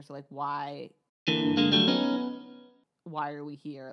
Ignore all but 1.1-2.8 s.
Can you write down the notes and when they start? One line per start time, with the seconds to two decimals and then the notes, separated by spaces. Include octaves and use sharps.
1.28 D3 E3 A#3
1.43 G2
1.57 D3 G#3 A#3
1.72 F#3 G3 A3
1.87 B3 C#4 D#4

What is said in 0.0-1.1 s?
So, like, why?